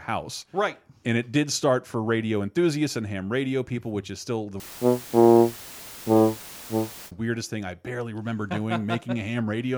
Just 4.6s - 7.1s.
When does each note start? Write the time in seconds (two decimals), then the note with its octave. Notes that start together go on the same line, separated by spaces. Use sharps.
4.82 B2
5.14 A#2
6.08 A2
6.71 A2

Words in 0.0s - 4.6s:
house. right. And it did start for radio enthusiasts and ham radio people, which is still the